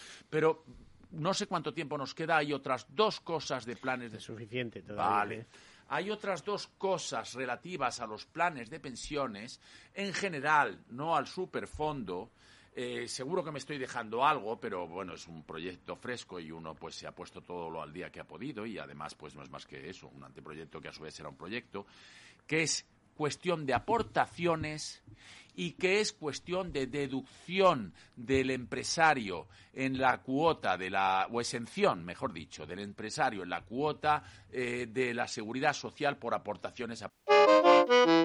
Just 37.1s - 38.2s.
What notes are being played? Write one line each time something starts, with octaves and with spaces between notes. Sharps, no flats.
G#4 D5
D#4 C5
D4 F4 C5
B3
E3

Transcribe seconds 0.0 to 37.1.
Pero no sé cuánto tiempo nos queda. Hay otras dos cosas de planes de... suficiente todavía. Vale. ¿eh? Hay otras dos cosas relativas a los planes de pensiones, en general, no al superfondo. Eh, seguro que me estoy dejando algo, pero bueno, es un proyecto fresco y uno pues se ha puesto todo lo al día que ha podido y además pues no es más que eso, un anteproyecto que a su vez será un proyecto, que es cuestión de aportaciones y que es cuestión de deducción del empresario en la cuota de la o exención, mejor dicho, del empresario en la cuota eh, de la seguridad social por aportaciones a